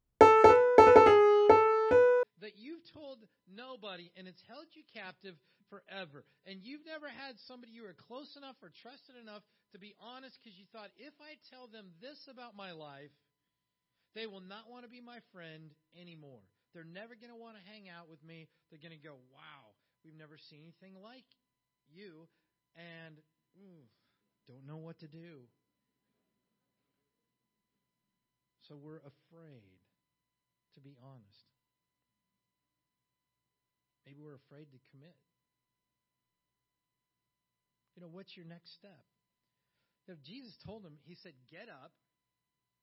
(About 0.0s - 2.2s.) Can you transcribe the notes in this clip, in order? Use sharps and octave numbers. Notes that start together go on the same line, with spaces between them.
A4
A4
B4
A4
B4
A4
G#4
A4
B4